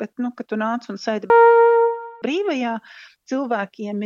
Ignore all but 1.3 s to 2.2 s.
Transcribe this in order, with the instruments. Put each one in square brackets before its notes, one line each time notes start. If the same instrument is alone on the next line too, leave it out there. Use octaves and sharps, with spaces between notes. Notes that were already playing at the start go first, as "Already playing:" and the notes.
Already playing: [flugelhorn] A#4